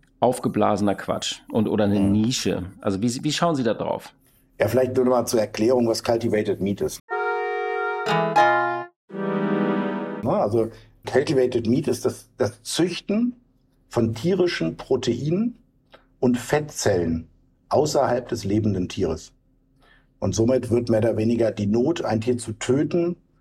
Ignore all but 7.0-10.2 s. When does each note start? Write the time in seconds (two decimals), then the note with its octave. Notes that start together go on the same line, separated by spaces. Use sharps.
7.11 F#4 G#4 A#4
8.06 E3 G#3 A3
8.36 B2 F4 D#5 G#5
9.12 E3 G3 G#3 B3 D#4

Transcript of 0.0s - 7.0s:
aufgeblasener Quatsch und oder eine Nische. Also wie, wie schauen Sie da drauf? Ja, vielleicht nur mal zur Erklärung, was Cultivated Meat ist.